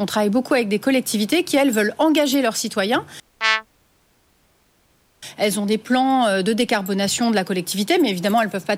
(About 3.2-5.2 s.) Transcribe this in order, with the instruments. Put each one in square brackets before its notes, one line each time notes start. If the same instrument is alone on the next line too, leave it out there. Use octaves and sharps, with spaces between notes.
[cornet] A3